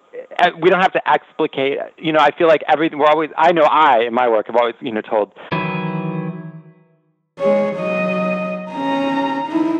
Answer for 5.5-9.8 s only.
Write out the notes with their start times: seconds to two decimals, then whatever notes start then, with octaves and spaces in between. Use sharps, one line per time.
5.52 D#3 E3 F#3 E4
7.39 G#3 C#5
7.76 F#3 D#5
8.72 C#4 A#5
9.48 D#4 E4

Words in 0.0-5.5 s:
eh, we don't have to explicate you know i feel like everything we're always i know i in my work have always you know told